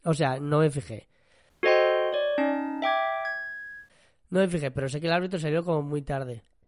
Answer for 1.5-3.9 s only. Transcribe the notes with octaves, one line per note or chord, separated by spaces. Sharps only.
F#4 A4 C5 D#5 G5 C6
C#5 D5
C#4 D#4 A5
E5 G5 D6 G#6
G#6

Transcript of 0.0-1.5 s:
O sea, no me fijé.